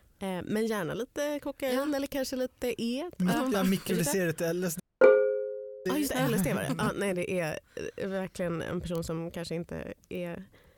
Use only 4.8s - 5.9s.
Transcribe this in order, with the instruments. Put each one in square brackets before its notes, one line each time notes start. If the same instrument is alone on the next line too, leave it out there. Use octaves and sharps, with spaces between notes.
[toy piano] G#4 C5